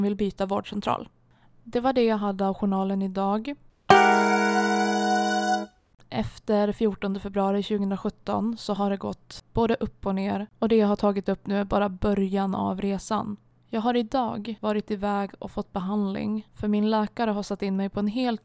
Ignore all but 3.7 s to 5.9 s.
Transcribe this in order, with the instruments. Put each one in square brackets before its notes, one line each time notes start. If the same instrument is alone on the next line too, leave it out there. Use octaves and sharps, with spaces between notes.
[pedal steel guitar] G#3 E4 A#4 [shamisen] G4 [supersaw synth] F#5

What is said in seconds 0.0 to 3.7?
vill byta vårdcentral. Det var det jag hade av journalen idag.